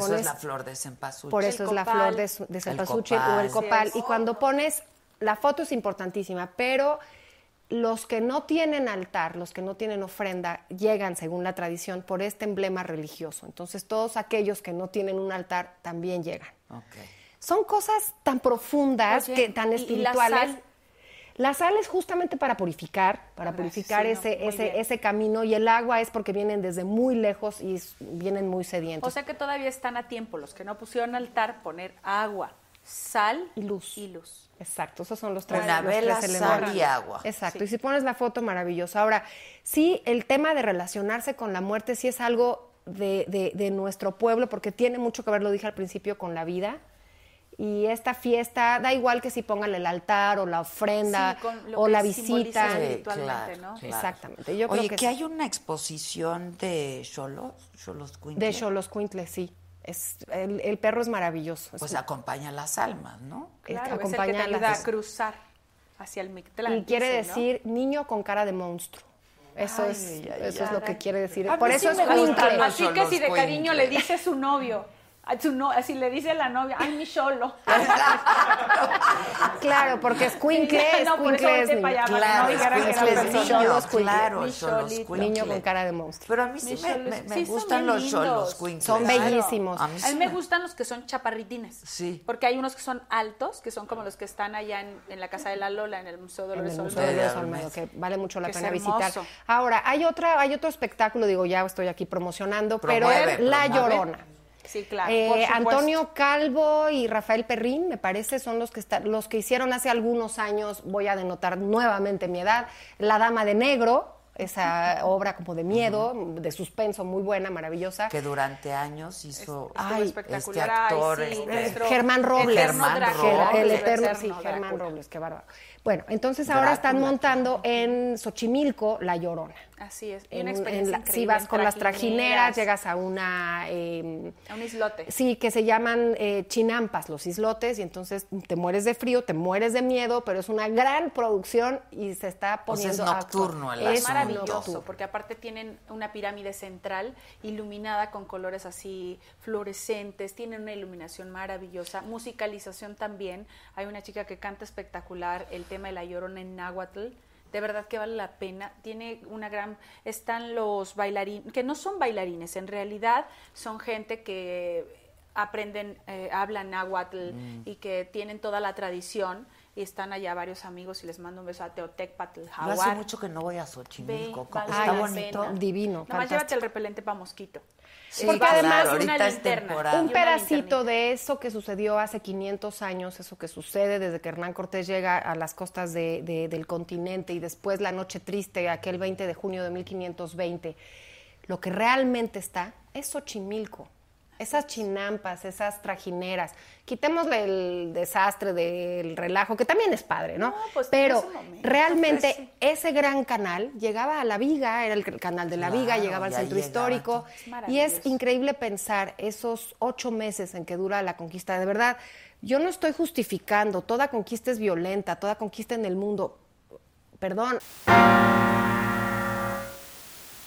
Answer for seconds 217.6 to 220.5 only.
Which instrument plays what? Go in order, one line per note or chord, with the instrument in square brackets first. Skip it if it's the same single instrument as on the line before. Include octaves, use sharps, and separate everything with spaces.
[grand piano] A1 A#2 G3 F5 A#5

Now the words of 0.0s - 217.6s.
y eso pones... es la flor de cempasúchil. Por eso El es la copal. flor de, de cempasúchil o el copal. Y cuando pones... La foto es importantísima, pero los que no tienen altar, los que no tienen ofrenda, llegan, según la tradición, por este emblema religioso. Entonces, todos aquellos que no tienen un altar también llegan. Son cosas tan profundas, Oye, que, tan ¿y- y la espirituales. sal? La sal es justamente para purificar, para Ah, purificar sí, ese, ese, ese camino y el agua es porque vienen desde muy lejos y vienen muy sedientos. O sea que todavía están a tiempo los que no pusieron altar poner agua, sal Y luz. Y luz. Exacto, esos son los tres, Una los vela, tres sal y agua. Exacto, Sí. y si pones la foto, maravilloso. Ahora, sí, el tema de relacionarse con la muerte sí es algo de, de- de nuestro pueblo, porque tiene mucho que ver, lo dije al principio, con la vida. Y esta fiesta, da igual que si pongan el altar o la ofrenda Sí, con lo o que la visita. Sí, espiritualmente, claro, ¿no? claro. Exactamente, yo Oye, creo que, que hay una exposición de Xolos, Xolos De Xoloscuintle, sí. Es, el, el perro es maravilloso. Es Pues un- acompaña las almas, ¿no? el que Claro, es el que acompaña te a las- ayuda a cruzar hacia el Mictlán. Y quiere dice, ¿no? decir niño con cara de monstruo. Eso Ay, es, ay, ay, eso es lo que quiere decir. A Por eso sí es Así que si de cariño le dice su novio, a su no, así le dice la novia, ay, mi cholo. Claro, porque es Cuincle, es No, por eso es para allá, para que Claro, no dijeran que era escuincles persona. niño, claro. Cuincle. Niño con cara de monstruo. Pero a mí sí me, xolos- me- me sí, son gustan los lindos. Xolos Cuincles. Son Claro. bellísimos. A mí A sí mí me gustan los que son chaparritines. Sí. Porque hay unos que son altos, que son como los que están allá en, en la casa de la Lola, en el Museo de en Dolores el Museo Olmedo. Olmedo, que vale mucho la pena visitar. Ahora, hay otra, hay otro espectáculo, digo, ya estoy aquí promocionando, pero La. Llorona. Sí, claro. Eh. Antonio Calvo y Rafael Perrín, me parece, son los que están, los que hicieron hace algunos años, voy a denotar nuevamente mi edad, La Dama de Negro, esa obra como de miedo, de suspenso, muy buena, maravillosa. Que durante años hizo Ay, este actor. Ay, sí, este- nuestro Germán Robles. Germán Robles. el eterno, sí, Germán. Robles, qué bárbaro. Bueno, entonces ahora están montando en Xochimilco La Llorona. Así es. y una un- experiencia en si vas con las trajineras, llegas a una... eh, A un islote. Sí, que se llaman eh, chinampas, los islotes, y entonces te mueres de frío, te mueres de miedo, pero es una gran producción y se está O sea, es poniendo... nocturno el Es maravilloso, nocturno. porque aparte tienen una pirámide central iluminada con colores así fluorescentes, tienen una iluminación maravillosa, musicalización también. Hay una chica que canta espectacular el tema de la llorona en náhuatl. De verdad que vale la pena. Tiene una gran. Están los bailarines, que no son bailarines, en realidad son gente que aprenden, eh, hablan náhuatl y que tienen toda la tradición. Y están allá varios amigos y les mando un beso a Teotecpatl, hace mucho que no voy a Ve, Xochimilco. vale Está bonito. pena. Divino, Nomás llévate el repelente para mosquito. Sí, Porque claro, además ahorita una es linterna. temporada. Un pedacito de eso que sucedió hace 500 años, eso que sucede desde que Hernán Cortés llega a las costas de- de- del continente y después la noche triste, aquel 20 de junio de 1520, lo que realmente está es Xochimilco. Esas chinampas, esas trajineras. Quitémosle el desastre del relajo, que también es padre, ¿no? No, pues, Pero momento, realmente pues, sí. ese gran canal llegaba a la Viga, era el canal de la Viga, llegaba al centro histórico. Es y es increíble pensar esos ocho meses en que dura la conquista. De verdad, yo no estoy justificando, toda conquista es violenta, toda conquista en el mundo. Perdón,